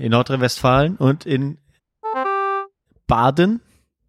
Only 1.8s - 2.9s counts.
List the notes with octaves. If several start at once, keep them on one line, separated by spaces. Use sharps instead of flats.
A4
C4
G4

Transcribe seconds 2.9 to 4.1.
Baden.